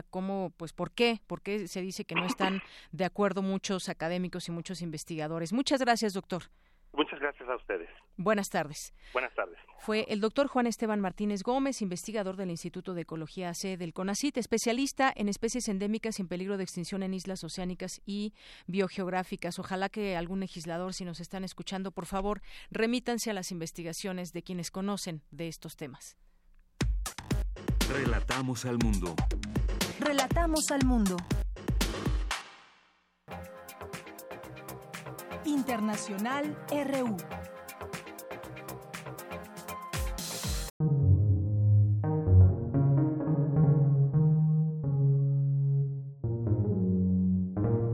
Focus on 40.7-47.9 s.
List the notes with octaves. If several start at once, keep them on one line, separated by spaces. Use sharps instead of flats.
D#3
C#3
F#2
G#2
F#2
G#2
D#3
F#2
C#3
A#2
C#3
D#3
C#3
D#3
C#3
D#3
C#3
D#3
C#3
D#3
C#3
D#3
C#3
A#2
G#2
G#2
F#2
G#2
A#2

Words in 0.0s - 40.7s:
cómo, pues por qué, por qué se dice que no están de acuerdo muchos académicos y muchos investigadores. Muchas gracias, doctor. Muchas gracias a ustedes. Buenas tardes. Buenas tardes. Fue el doctor Juan Esteban Martínez Gómez, investigador del Instituto de Ecología C del CONACIT, especialista en especies endémicas en peligro de extinción en islas oceánicas y biogeográficas. Ojalá que algún legislador, si nos están escuchando, por favor, remítanse a las investigaciones de quienes conocen de estos temas. Relatamos al mundo. Relatamos al mundo. Internacional RU.